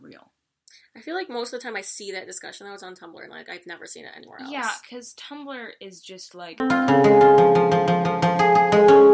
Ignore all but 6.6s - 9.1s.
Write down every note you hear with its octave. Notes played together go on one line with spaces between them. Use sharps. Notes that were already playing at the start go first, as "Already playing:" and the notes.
Already playing: C4
F4
C#3
G#3
F4
F3
F3
F3
F3
F3
F3
G#4
G#4
G#3
C#4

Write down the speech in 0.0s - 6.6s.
real. I feel like most of the time I see that discussion that was on Tumblr, and like I've never seen it anywhere else. Yeah, because Tumblr is just like